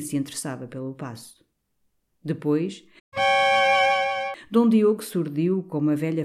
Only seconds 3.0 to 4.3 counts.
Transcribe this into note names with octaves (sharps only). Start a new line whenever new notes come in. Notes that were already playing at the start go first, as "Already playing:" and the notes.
C#5 G5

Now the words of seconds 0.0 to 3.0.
se interessava pelo passo. Depois,